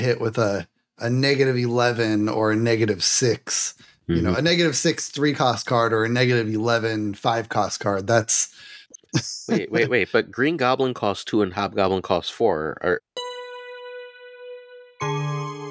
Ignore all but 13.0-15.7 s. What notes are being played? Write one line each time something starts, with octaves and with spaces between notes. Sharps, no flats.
B4
D3 G#4 C6 C#7